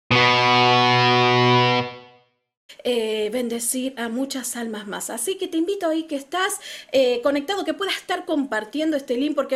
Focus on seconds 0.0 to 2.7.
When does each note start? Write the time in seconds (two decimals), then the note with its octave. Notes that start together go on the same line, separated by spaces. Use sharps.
0.11 B2 B3